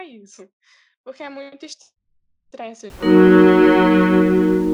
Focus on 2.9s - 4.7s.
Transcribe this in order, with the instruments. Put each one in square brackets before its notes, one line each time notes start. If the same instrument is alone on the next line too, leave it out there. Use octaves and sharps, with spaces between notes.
[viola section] F#3 [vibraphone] A#3 D#4 A#4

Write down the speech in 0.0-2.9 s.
isso, porque é muito estresse,